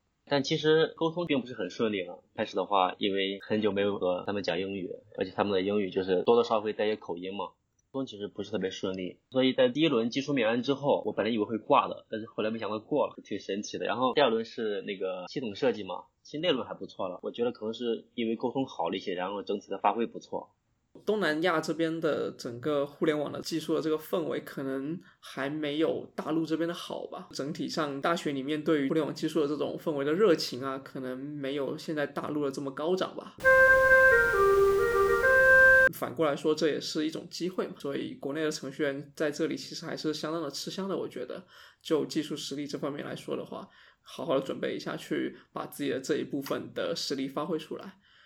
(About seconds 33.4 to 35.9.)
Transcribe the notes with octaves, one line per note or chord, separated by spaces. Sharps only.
C5
C5
C5
A#4
G4
G4
A#4
G4
A#4
C5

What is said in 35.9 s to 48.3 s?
反过来说，这也是一种机会嘛。所以，国内的程序员在这里其实还是相当的吃香的。我觉得，就技术实力这方面来说的话，好好的准备一下，去把自己的这一部分的实力发挥出来。